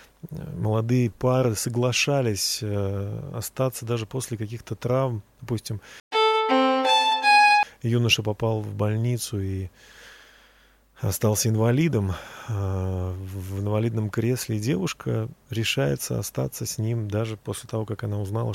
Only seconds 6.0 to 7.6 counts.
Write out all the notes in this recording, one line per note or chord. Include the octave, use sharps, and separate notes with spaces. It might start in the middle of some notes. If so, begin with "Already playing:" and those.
A4
C4
A5
G#5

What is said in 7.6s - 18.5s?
юноша попал в больницу и остался инвалидом а, в инвалидном кресле, девушка решается остаться с ним даже после того, как она узнала,